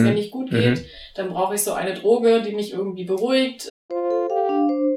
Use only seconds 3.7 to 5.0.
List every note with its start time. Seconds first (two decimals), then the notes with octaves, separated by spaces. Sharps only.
3.91 F4 C5
4.10 A4
4.30 G4 F5
4.49 D4
4.69 C5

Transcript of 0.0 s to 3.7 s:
mir nicht gut geht, mhm. dann brauche ich so eine Droge, die mich irgendwie beruhigt.